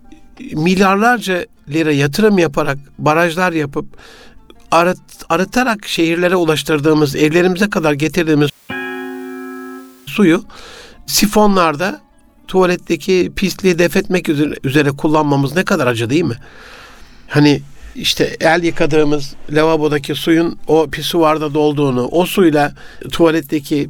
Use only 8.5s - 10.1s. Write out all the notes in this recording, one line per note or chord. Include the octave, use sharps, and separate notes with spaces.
C4 F#4 G#5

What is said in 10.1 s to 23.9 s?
suyu sifonlarda tuvaletteki pisliği defetmek üzere, üzere kullanmamız ne kadar acı değil mi? Hani işte el yıkadığımız lavabodaki suyun o pisuvarda dolduğunu, o suyla tuvaletteki